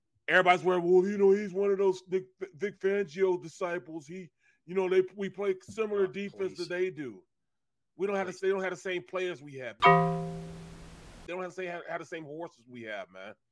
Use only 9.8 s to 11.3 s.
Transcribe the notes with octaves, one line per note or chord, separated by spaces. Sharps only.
E3 G4 F5 B5 D6